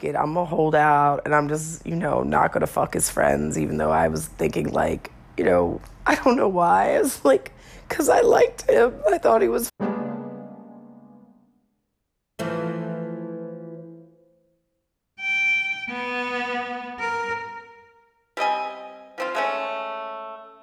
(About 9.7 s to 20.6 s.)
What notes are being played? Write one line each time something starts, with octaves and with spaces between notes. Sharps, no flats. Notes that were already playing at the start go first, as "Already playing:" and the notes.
C#3 G3 G#3 A#3 B3 D4
E3 F3 A3
G5
B3
A#4
G3 C4 D#5 G#5
F3 C4 F4
G#3 A3 C#4